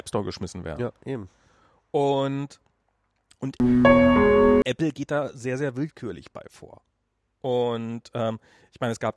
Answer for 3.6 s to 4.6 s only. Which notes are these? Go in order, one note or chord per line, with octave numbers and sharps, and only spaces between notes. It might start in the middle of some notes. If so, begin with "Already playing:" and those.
Already playing: B2
E2 C#5
G#3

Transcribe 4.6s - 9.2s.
Apple geht da sehr, sehr willkürlich bei vor. Und ähm, ich meine, es gab